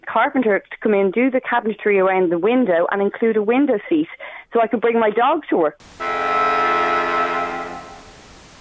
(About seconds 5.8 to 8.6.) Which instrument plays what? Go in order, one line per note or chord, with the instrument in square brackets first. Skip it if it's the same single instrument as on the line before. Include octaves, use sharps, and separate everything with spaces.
[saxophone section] F2 G#2 F4 E5